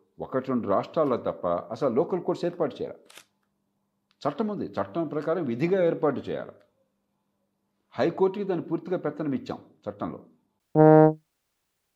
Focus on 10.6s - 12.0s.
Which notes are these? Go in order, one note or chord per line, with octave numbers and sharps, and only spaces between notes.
D#3